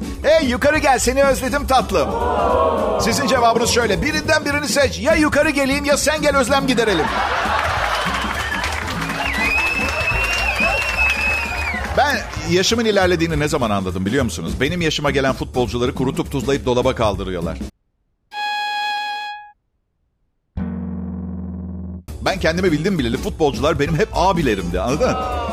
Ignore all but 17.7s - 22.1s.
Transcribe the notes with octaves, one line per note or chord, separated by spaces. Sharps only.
G#5
E2 F#3 A#3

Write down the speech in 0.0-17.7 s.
Hey yukarı gel seni özledim tatlım. Sizin cevabınız şöyle. Birinden birini seç. Ya yukarı geleyim ya sen gel özlem giderelim. Ben yaşımın ilerlediğini ne zaman anladım biliyor musunuz? Benim yaşıma gelen futbolcuları kurutup tuzlayıp dolaba kaldırıyorlar.